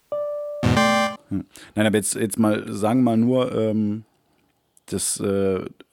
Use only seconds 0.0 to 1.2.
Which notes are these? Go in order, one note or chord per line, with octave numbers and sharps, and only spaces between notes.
D5
E2 G#2 B2
A3 D5 G5 C6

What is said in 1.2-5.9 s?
nein, aber jetzt, jetzt mal, sagen wir mal nur, ähm, dass äh,